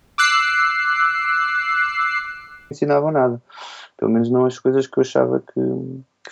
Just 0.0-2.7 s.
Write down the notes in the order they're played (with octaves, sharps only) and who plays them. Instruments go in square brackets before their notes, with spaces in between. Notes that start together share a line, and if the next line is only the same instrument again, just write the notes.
[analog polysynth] D6 E6 F#6 C7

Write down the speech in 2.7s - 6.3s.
ensinavam nada, pelo menos não as coisas que eu achava que, que